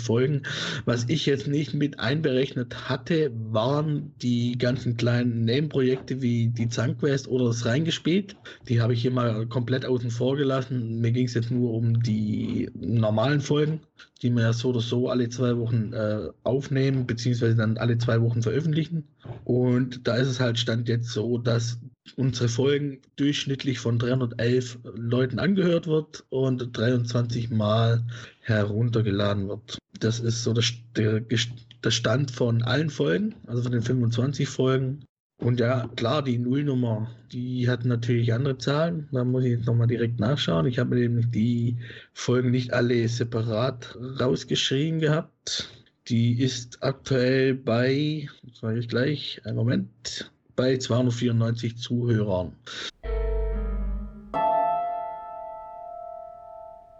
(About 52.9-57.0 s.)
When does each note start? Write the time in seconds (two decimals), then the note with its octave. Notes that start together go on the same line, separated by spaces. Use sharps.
53.04 G1 A4 A#4 E5
53.52 G3 G#3
54.34 E5 F5 A5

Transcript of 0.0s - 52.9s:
Folgen. Was ich jetzt nicht mit einberechnet hatte, waren die ganzen kleinen Nebenprojekte wie die Zankquest oder das Reingespielt. Die habe ich hier mal komplett außen vor gelassen. Mir ging es jetzt nur um die normalen Folgen, die wir ja so oder so alle zwei Wochen äh, aufnehmen, beziehungsweise dann alle zwei Wochen veröffentlichen. Und da ist es halt Stand jetzt so, dass unsere Folgen durchschnittlich von 311 Leuten angehört wird und 23 Mal heruntergeladen wird. Das ist so der, der Stand von allen Folgen, also von den 25 Folgen. Und ja, klar, die Nullnummer, die hat natürlich andere Zahlen. Da muss ich jetzt nochmal direkt nachschauen. Ich habe nämlich die Folgen nicht alle separat rausgeschrieben gehabt. Die ist aktuell bei, sage ich gleich, einen Moment, bei 294 Zuhörern.